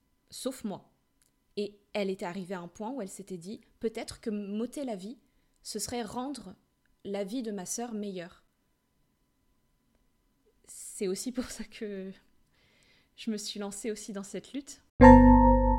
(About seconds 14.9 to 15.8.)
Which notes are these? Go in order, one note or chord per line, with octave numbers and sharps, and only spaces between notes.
G1 B3 C5 A5 A#5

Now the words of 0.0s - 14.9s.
sauf moi, et elle était arrivée à un point où elle s'était dit peut-être que m'ôter la vie, ce serait rendre la vie de ma sœur meilleure. c'est aussi pour ça que je me suis lancée aussi dans cette lutte.